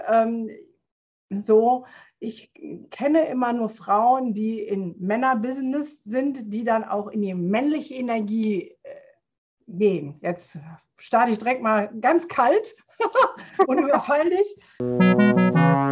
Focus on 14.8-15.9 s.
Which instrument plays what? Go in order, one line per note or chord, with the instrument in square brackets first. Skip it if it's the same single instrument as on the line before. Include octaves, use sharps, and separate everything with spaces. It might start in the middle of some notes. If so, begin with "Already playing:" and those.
Already playing: [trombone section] B2
[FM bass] F#3
G#3
F#3
[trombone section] C#3 [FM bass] E3